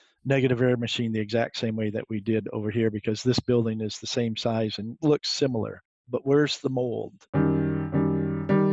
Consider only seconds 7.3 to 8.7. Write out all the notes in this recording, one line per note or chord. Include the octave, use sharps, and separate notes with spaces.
F#2 D#3 G3
F#2 D#3 G3
D#3 G3